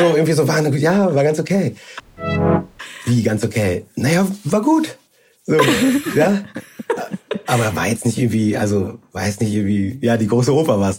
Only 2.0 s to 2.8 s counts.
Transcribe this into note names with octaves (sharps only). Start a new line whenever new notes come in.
F#2 C#3 E3 G#3 E5